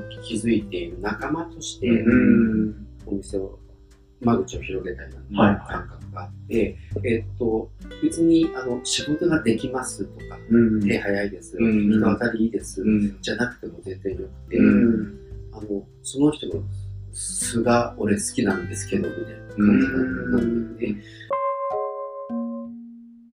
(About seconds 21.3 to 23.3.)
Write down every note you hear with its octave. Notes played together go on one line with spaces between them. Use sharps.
C#5 C6
G#4 D#5 F#5
A#3